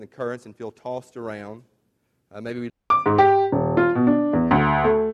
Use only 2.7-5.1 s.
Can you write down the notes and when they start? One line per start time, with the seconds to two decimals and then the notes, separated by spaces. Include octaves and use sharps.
2.90 D6
3.06 G#2
3.18 G4
3.52 D#1
3.77 F4
3.95 B2
4.07 D4
4.33 E2
4.51 D2
4.84 A3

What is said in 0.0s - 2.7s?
the currents and feel tossed around. Uh, maybe we